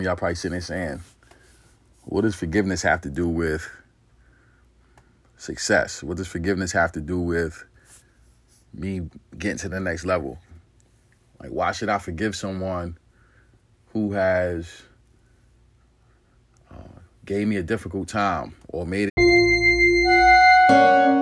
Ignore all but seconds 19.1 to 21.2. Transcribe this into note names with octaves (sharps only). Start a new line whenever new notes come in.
A1 F4 C7
F#5
C#4 A#4 D5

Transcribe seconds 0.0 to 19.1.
y'all probably sitting there saying, what does forgiveness have to do with success? What does forgiveness have to do with me getting to the next level? Like, why should I forgive someone who has uh, gave me a difficult time or made